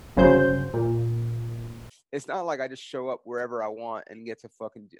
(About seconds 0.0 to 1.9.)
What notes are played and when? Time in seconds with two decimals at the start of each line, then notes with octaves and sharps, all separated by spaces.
0.17 G1 C#3 F#3 C5 G6
0.74 A#2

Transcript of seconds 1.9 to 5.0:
it's not like I just show up wherever I want and get to fucking do,